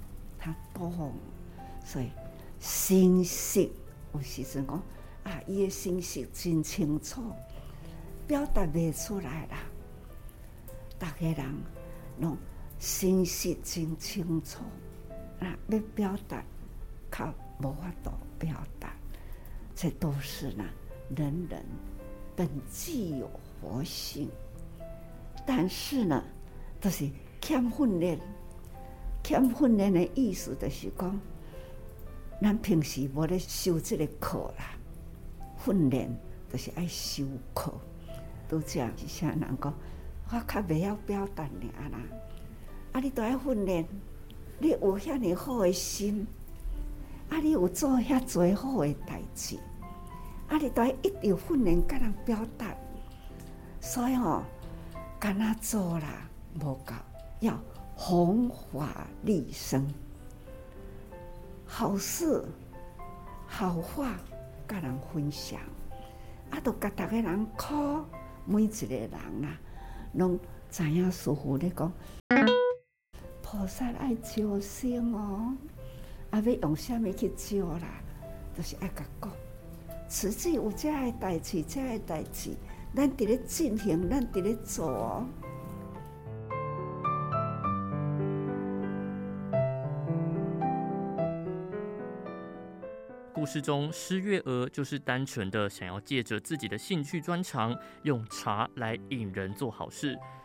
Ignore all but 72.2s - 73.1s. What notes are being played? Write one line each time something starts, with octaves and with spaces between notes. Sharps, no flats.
B3
C#4
A3
B4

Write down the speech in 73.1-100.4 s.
菩萨爱招生哦，啊，要用虾米去招啦，就是爱甲讲，慈济有遮个代志，遮个代志，咱伫咧进行，咱伫咧做哦。故事中，施月娥就是单纯的想要借着自己的兴趣专长，用茶来引人做好事。